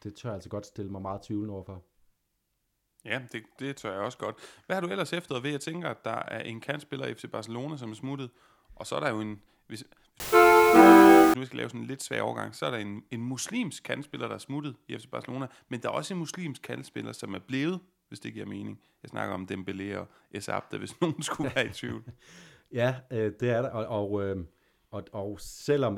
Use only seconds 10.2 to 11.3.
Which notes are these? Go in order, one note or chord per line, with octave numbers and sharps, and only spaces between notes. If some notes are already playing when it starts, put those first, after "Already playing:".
F4 A4
G3 B3 E4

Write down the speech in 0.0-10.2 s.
det tør jeg altså godt stille mig meget tvivlende overfor. Ja, det, det tør jeg også godt. Hvad har du ellers efter ved? Jeg tænker, at der er en kantspiller i FC Barcelona, som er smuttet, og så er der jo en, hvis, hvis